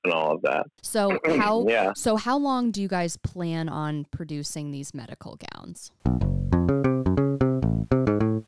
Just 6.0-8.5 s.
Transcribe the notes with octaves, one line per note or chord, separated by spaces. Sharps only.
B1
F#1
F2
C#3
C3
F#2
C#3
C3
A1
C3
G#2
A2